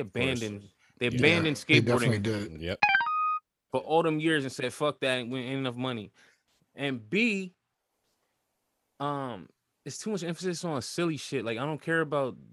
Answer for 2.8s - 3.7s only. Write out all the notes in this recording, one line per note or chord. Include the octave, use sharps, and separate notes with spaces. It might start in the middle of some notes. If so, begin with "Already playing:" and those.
G#5
G5
G6
A#5
D#6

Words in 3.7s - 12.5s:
For all them years and said fuck that we ain't enough money and b um it's too much emphasis on silly shit like i don't care about